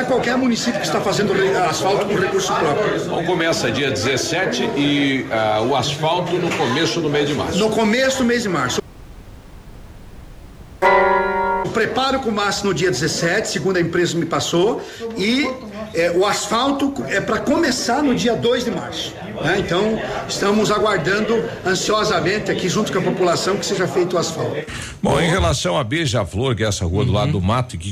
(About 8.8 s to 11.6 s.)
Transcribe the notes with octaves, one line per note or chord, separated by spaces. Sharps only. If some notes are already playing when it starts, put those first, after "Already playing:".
F#3 G3 A#4 B5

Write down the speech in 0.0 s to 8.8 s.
qualquer município que está fazendo asfalto com recurso próprio. Então começa dia 17 e ah, o asfalto no começo do mês de março. No começo do mês de março.